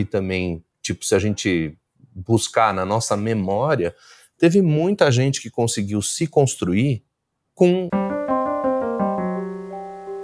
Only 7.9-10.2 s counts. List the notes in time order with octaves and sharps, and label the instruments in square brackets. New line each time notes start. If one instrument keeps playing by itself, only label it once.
[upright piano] G3 [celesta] C5
[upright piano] D4
[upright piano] C4 [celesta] D#5 G5 C6
[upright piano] D4
[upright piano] C4 [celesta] C5
[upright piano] A#3
[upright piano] G3 [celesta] D#5 G5 C6
[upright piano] F#3
[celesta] G4
D5 G5
G4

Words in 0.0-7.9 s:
também, tipo, se a gente buscar na nossa memória, teve muita gente que conseguiu se construir com